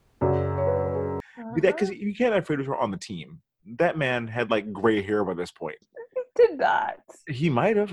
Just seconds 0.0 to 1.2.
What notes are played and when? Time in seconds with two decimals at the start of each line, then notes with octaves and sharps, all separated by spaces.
0.21 F#2 C#3 F#3 D5
0.58 C#5
0.67 B4
0.76 C#5
0.85 B4
0.95 G#4